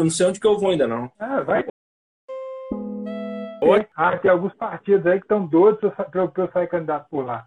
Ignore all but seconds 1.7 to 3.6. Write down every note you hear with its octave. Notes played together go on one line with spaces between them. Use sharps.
C5
G#3 B3
E5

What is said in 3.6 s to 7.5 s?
Oi? Ah, tem alguns partidos aí que estão doidos para eu, eu sair candidato por lá.